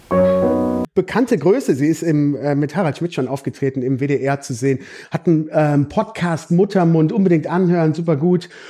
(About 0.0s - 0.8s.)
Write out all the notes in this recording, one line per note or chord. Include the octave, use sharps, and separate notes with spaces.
F#2 C#5 C#6
F#3 B3 D#4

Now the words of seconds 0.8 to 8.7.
bekannte Größe. Sie ist im, äh, mit Harald Schmidt schon aufgetreten, im WDR zu sehen. Hat einen ähm, Podcast Muttermund, unbedingt anhören, super gut.